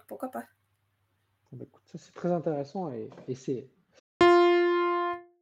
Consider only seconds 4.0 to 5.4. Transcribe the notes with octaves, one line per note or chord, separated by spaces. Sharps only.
F4